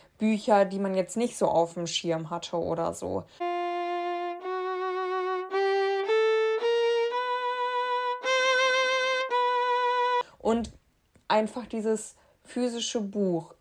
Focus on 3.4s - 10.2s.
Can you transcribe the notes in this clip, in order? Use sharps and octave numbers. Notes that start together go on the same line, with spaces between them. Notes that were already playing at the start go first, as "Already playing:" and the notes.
Already playing: F4
F#4
G4
A4
A#4
B4
C5
B4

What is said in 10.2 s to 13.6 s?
Und einfach dieses physische Buch.